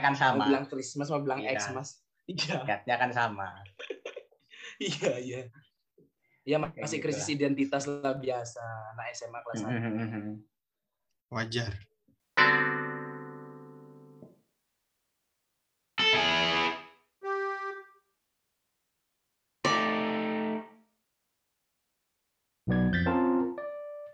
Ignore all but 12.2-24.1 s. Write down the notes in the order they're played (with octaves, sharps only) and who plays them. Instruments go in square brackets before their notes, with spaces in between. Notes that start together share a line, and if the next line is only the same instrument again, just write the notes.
[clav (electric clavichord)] D3 G3 B3 C4 F#4 D5
[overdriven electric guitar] A4
E4 G#4
[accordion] G4
[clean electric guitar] A3 D#4 G4 [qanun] D5
[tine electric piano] B1 B2 B3 D5 G#6
F2 F3 G6 A6 B6
C4 C#4 F4 A#4 A5 A#5
D5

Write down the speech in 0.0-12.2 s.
kan Mau sama. bilang Christmas mau bilang Iya. Xmas. Iya, Niatnya kan sama. iya, iya. Ya Kayak masih gitu krisis identitas lah biasa anak SMA kelas 1. Mhm. wajar